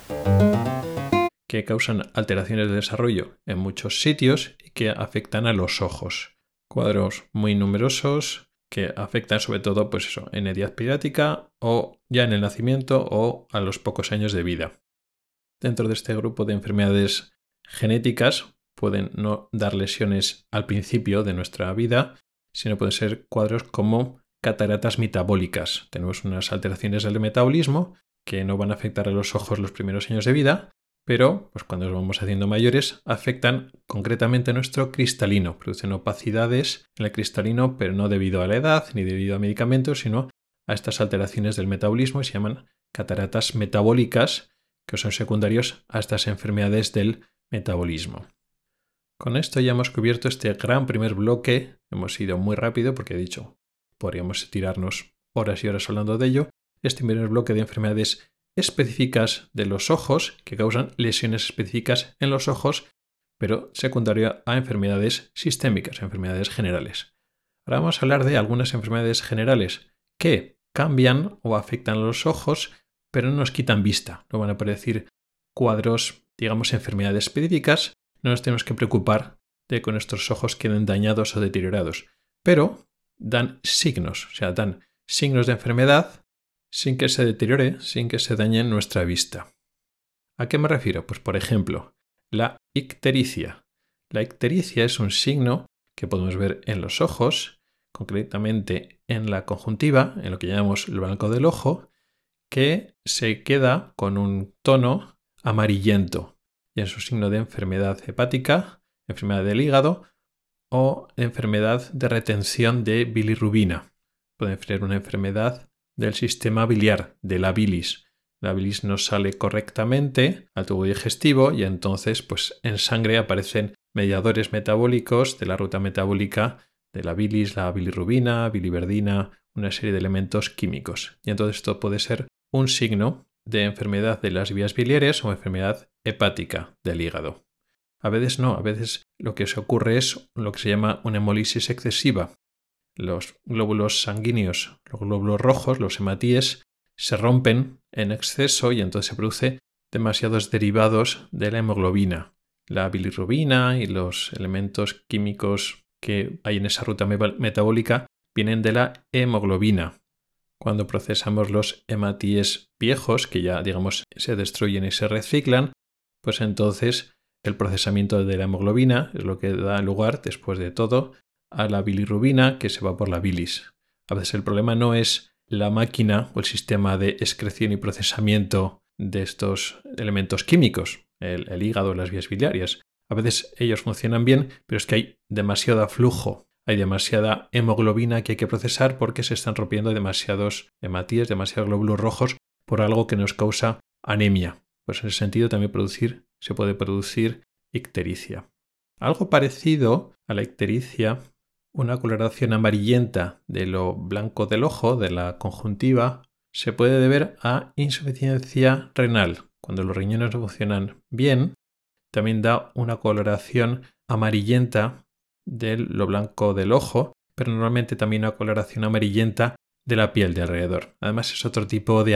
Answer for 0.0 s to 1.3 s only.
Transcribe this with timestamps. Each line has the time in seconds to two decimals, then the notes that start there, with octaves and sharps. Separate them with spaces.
0.10 D2
0.25 G2
0.40 G#3
0.53 A#2
0.65 C3
0.83 E3
0.97 C#3
1.12 F4